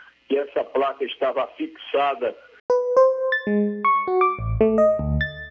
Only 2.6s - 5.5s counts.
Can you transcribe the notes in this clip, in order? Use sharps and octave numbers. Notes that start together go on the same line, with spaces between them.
B4
C5
A6
G#3
C#6
F#4
D6
A1
A3
D#5
D2
A6